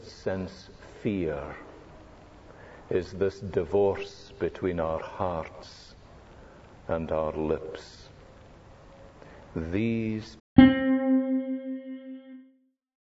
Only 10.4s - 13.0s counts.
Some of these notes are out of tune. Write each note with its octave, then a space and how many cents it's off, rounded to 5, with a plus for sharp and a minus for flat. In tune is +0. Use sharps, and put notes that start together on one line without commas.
C4 +20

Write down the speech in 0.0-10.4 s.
sense, fear is this divorce between our hearts and our lips. These